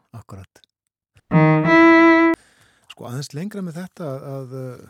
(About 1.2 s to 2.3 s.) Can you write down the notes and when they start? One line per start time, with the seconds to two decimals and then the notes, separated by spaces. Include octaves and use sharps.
1.32 D#3
1.68 E4